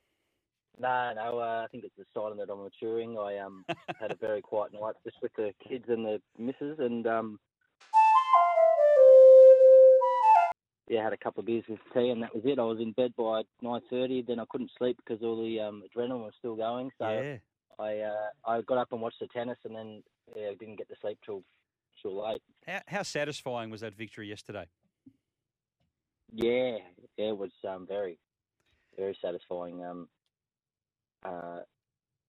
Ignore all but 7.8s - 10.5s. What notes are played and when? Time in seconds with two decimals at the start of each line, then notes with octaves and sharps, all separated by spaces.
7.94 A5
8.15 C6
8.34 F5
8.55 E5
8.77 D5
8.96 C5
9.59 C5
10.01 B5
10.22 A5
10.35 F5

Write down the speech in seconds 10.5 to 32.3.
yeah, had a couple of beers with tea, and that was it. I was in bed by nine thirty. Then I couldn't sleep because all the um, adrenaline was still going. So yeah. I uh, I got up and watched the tennis, and then yeah, I didn't get to sleep till till late. How, how satisfying was that victory yesterday? Yeah, yeah, it was um, very very satisfying. Um, uh,